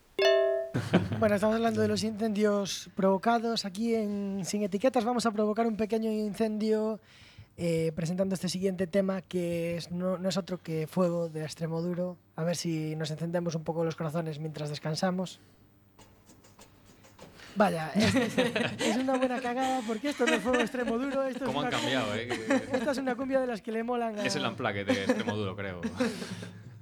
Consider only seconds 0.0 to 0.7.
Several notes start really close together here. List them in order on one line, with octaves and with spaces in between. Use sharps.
G4 D#5 E5